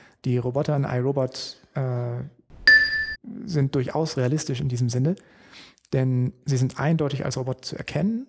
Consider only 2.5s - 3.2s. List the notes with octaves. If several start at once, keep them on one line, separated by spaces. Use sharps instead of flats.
A6